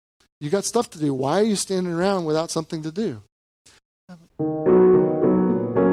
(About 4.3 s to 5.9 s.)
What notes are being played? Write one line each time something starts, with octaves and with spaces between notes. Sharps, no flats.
D#3
F#3 B3 F#4
D#3
F#3 B3 F#4
A#2
F#3 A#3 C#4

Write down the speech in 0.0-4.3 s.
You got stuff to do. Why are you standing around without something to do?